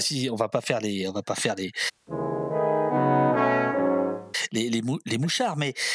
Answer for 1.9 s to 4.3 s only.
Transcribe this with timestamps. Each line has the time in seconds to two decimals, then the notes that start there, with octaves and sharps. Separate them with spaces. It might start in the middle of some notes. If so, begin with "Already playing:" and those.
2.08 D#2 C#3 E3 G#3
2.48 D#3 A3 D#4 G#4 B4
2.89 C#3 F#3 B3 D#4
3.31 B2 A3 C#4
3.71 G#2 F#3 C#4